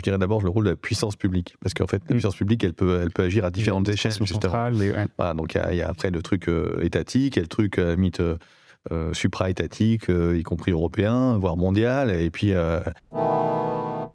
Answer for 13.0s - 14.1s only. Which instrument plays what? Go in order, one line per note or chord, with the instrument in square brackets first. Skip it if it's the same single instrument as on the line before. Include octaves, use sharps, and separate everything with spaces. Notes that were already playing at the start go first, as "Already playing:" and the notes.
[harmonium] B2 D#3 E3 A3 B3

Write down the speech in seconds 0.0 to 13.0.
dirais d'abord le rôle de la puissance publique, parce qu'en fait la mm. puissance publique elle peut elle peut agir à différentes échelles. Centrale, voilà, donc il y, a après le truc étatique, il y a le truc mythe euh, supra-étatique, euh, y compris européen, voire mondial. Et puis, euh,